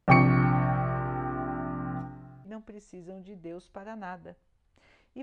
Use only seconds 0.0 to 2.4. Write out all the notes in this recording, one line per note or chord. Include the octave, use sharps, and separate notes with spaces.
A#1 C3 G5 C#6 C#7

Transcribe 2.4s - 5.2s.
não precisam de Deus para nada e